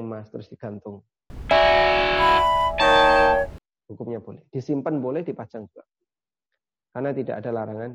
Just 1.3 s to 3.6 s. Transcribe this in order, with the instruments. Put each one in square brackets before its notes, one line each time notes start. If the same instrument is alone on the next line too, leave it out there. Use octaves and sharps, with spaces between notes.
[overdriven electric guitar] E4 F#4 [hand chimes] D5 E5 G#5
[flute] B5
[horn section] D#3 A#3 G5 [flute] C#5 [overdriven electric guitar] A5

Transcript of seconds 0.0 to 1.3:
emas terus digantung,